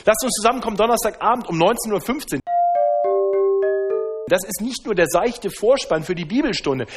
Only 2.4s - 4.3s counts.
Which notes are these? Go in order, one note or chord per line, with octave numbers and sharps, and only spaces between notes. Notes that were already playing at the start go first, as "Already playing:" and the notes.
F5
D5
G4
G4
D#5
A4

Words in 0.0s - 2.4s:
Lasst uns zusammenkommen Donnerstagabend um 19.15 Uhr.